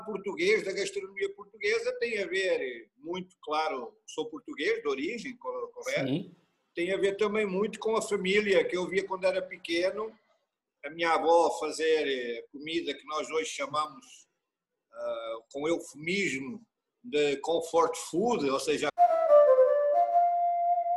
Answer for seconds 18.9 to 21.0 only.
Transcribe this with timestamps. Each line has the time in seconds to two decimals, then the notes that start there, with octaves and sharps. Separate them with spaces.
18.98 F5
19.09 E5
19.28 D5
19.46 C5
19.57 C5
19.65 D5
19.93 F5
20.13 F5